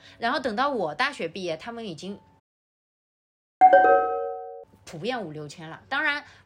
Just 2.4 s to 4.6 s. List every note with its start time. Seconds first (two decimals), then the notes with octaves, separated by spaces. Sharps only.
3.61 F#5
3.73 C#5
3.84 A#4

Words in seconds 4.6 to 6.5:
普遍五六千了。当然。